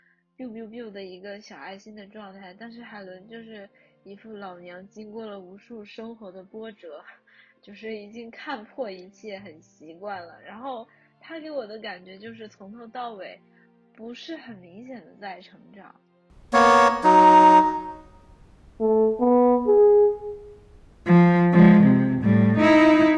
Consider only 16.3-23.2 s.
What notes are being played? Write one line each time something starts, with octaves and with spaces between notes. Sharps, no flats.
A#3 B3 C#5
F#3 D#4
A3
B3
G#4
F3
F3 G#3
C3
A2 G3
D#4 E4